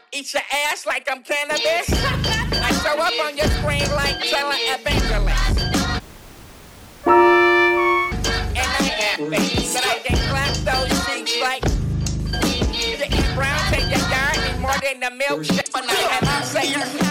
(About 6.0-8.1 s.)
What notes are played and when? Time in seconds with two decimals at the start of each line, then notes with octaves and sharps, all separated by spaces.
7.06 F4 D5 A#5 E6
7.78 C#6